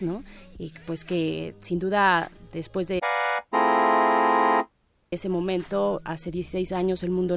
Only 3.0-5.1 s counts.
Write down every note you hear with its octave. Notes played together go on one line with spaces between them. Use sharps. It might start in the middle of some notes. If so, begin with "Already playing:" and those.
B4 D5 F5 F#5 G#5 A#5
A3 C4 E4 F4 G#4 A#5